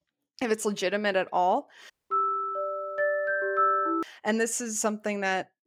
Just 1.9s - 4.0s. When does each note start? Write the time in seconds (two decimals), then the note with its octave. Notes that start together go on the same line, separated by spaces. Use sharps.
2.10 G4 E6
2.55 D5
2.98 D5 A6
3.27 G6
3.42 G4
3.57 E6
3.85 E4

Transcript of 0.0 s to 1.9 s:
if it's legitimate at all.